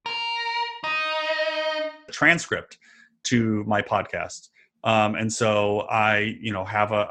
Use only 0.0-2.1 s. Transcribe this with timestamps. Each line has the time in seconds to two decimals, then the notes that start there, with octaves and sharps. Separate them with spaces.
0.06 A#4
0.84 D#4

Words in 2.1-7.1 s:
transcript to my podcast. Um, and so I, you know, have a